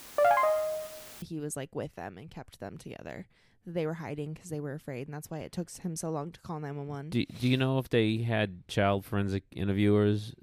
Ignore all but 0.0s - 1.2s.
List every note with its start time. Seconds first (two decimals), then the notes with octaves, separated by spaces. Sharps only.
0.18 D5
0.24 F5
0.31 G#5
0.37 C6
0.43 D#5